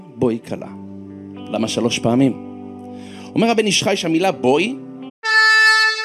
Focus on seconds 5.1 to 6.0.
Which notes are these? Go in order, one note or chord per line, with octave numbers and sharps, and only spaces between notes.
A4